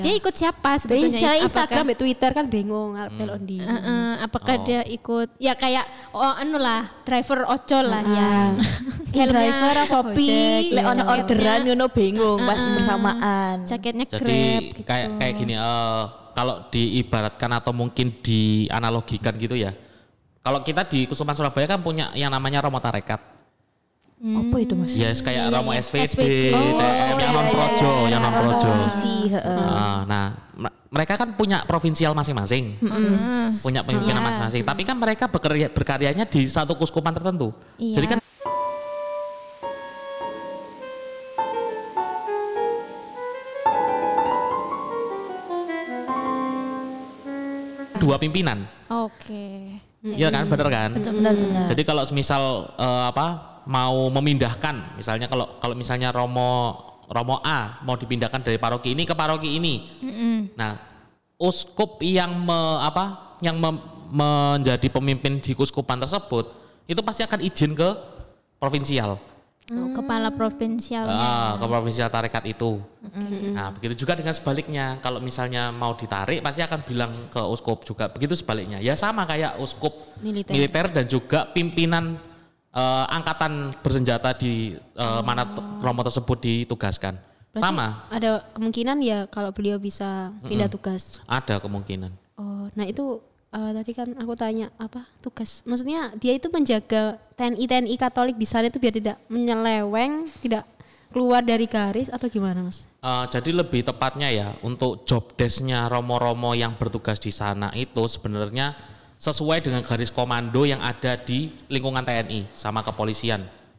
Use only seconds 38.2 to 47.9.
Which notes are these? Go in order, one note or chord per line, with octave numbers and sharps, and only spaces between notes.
C#5
D5 B5
C#5 A#5
A#5
C5
C5 A5
A#4
A4
F#4 A5
G#4
A#4 G#5
B4
C5
C5
C#5
A5
B4 G#5
G5
G#5
A5
A#5
B5
C6
C#6
A#4
G4
F#4
F4
E4
B3
C4 C6
C#6
C6
C#4
C#4